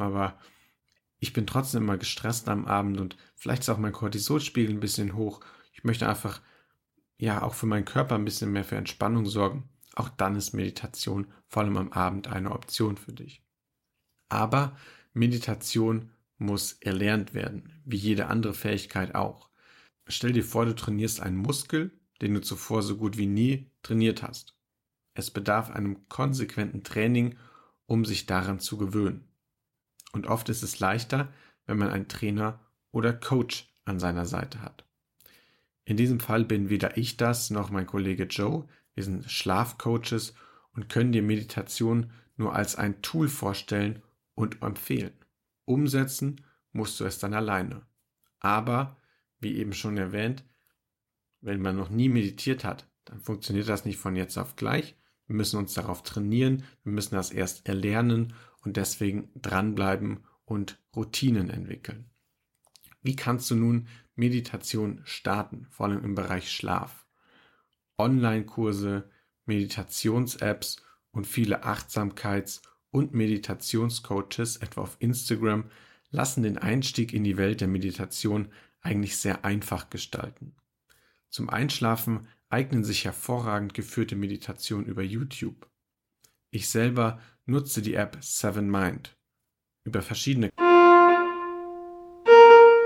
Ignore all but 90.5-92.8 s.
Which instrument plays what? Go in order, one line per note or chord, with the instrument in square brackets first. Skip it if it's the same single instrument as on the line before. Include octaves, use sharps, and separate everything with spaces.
[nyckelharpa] F4
A#4